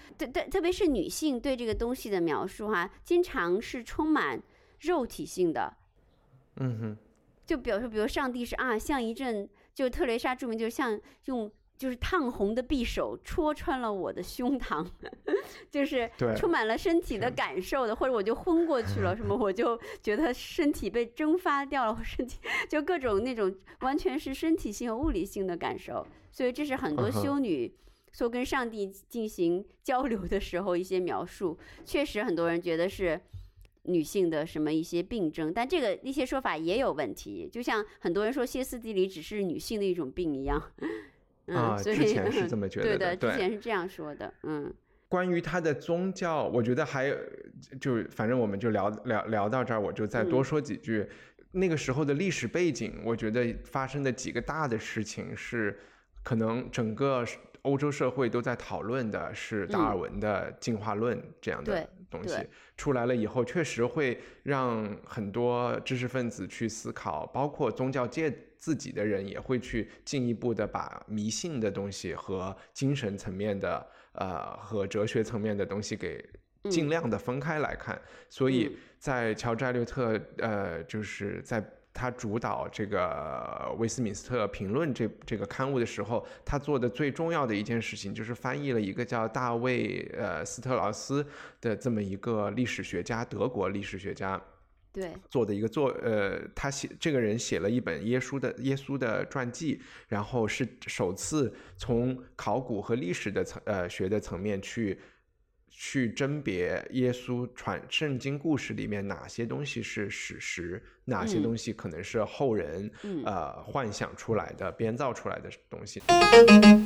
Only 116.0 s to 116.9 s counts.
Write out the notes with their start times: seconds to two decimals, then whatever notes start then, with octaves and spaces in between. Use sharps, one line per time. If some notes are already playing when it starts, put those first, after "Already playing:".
116.09 F4
116.21 G#4
116.32 A#3 A#4
116.48 G#3 G#4
116.63 G#3 G#4